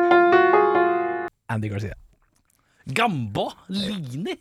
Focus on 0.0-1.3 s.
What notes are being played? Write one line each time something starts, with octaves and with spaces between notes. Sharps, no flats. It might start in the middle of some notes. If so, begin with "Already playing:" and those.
Already playing: F4
F4
F#4
G#4
F4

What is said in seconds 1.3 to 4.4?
Andy Garcia. Gambolini?